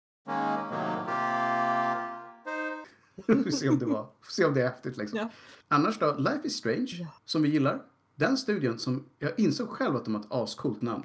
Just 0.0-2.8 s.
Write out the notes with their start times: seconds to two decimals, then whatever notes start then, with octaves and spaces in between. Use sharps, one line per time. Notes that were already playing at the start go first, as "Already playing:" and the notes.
0.27 D#3 G#3 A#3 C#4
0.71 A2 C3 D#3 F#3 A#3
1.07 C3 A#3 F4 G4
2.46 D#4 C5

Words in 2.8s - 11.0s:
Vi får se om det var, se om det är häftigt liksom. Ja. Annars då, Life is Strange, Ja. som vi gillar. Den studion som, jag insåg själv att de har ett ascoolt namn.